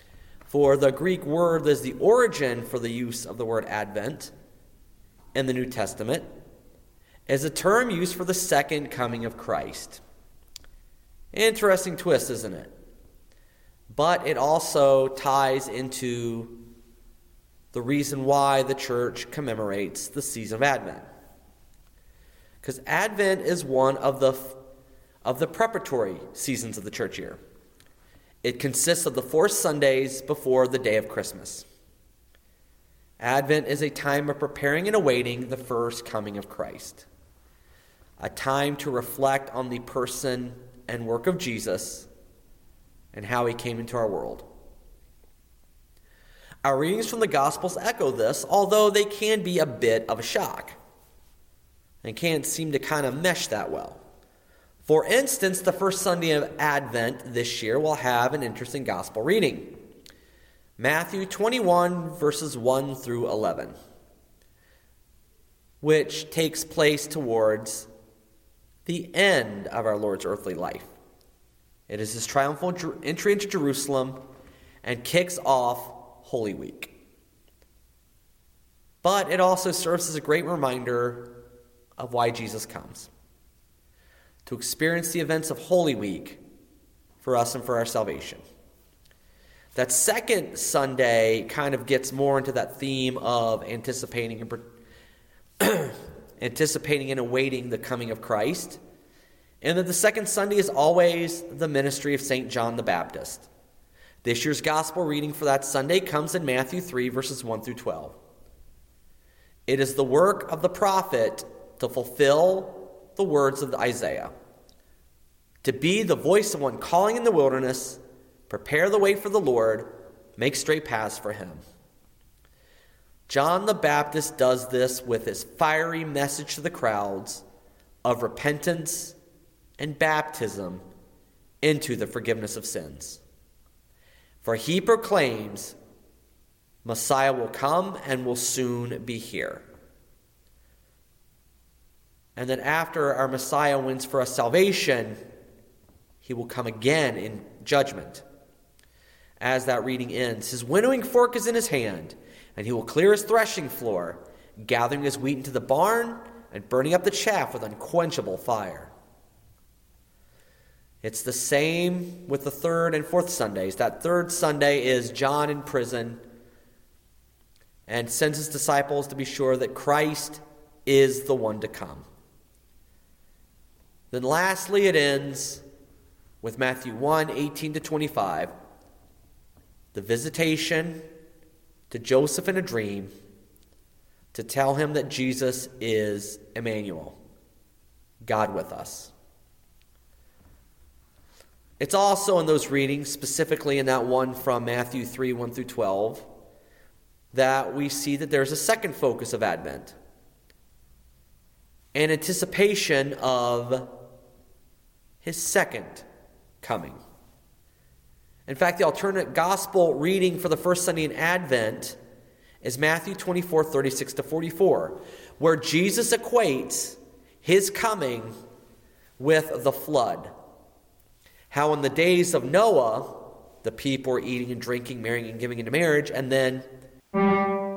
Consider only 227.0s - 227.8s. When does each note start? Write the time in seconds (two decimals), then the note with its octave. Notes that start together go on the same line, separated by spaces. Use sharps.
227.15 G3